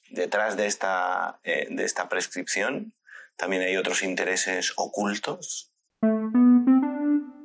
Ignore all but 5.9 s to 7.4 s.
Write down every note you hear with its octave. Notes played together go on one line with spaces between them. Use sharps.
A3
B3
C4
D4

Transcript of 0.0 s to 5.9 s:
Detrás de esta, eh, de esta prescripción también hay otros intereses ocultos.